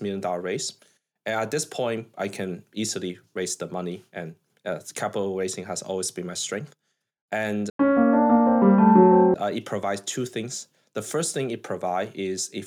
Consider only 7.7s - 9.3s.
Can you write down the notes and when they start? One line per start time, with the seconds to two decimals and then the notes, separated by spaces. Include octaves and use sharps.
7.79 C#4
7.97 A#3
8.13 D4
8.29 A#3
8.46 C4
8.62 G3
8.78 A3
8.95 F#3
9.11 C4